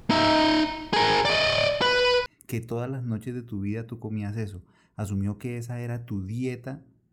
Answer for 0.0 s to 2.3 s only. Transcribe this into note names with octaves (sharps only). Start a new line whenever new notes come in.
D#4 E5
G#4 A#4
D5 D#5
B4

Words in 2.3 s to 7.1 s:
que todas las noches de tu vida tú comías eso. Asumió que esa era tu dieta